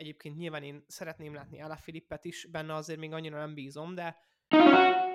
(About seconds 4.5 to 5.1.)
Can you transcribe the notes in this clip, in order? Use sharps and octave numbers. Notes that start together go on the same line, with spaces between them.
D#4
F4
C#4
F#4